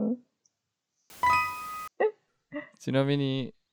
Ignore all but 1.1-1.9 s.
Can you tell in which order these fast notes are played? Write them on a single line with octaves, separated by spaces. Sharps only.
B5 B6 D#6 D#7